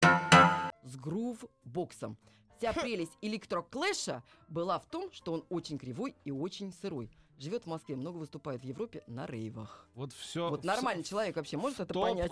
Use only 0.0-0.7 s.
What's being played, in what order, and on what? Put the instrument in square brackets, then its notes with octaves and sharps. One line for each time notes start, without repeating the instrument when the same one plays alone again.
[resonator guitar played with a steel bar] F2
F2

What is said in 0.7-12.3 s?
с грув-боксом. Вся прелесть электроклэша была в том, что он очень кривой и очень сырой. Живет в Москве, много выступает в Европе на рейвах. Вот все. Вот нормальный человек вообще может это понять.